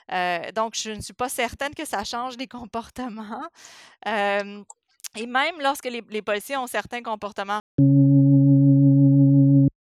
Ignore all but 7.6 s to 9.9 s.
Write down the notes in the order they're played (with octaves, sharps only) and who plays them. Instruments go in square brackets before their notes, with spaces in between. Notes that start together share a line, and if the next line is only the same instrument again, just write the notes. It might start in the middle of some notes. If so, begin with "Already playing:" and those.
[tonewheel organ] C#3 C#4